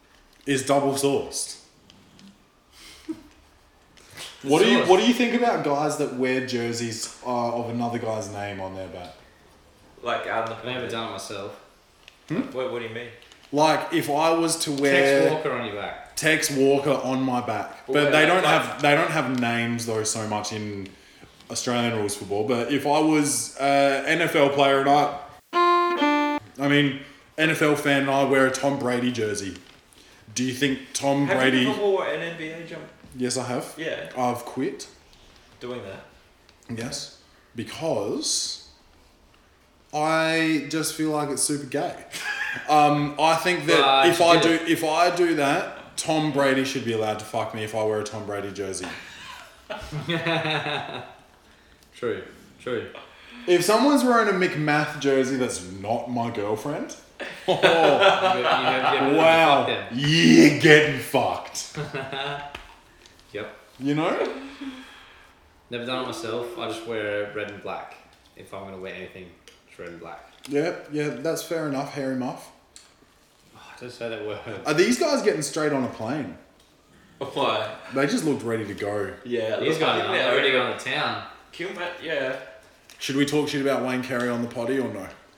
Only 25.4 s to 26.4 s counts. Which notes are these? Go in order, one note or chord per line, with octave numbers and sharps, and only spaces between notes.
F4
D4